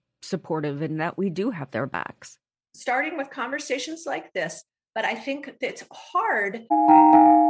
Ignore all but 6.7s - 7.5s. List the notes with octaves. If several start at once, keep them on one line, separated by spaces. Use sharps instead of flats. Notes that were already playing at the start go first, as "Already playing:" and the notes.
Already playing: D#4 F5 G#5
D#4 G5 A#5
D#4 F5 G#5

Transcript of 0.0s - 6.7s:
supportive and that we do have their backs? Starting with conversations like this, but I think it's hard.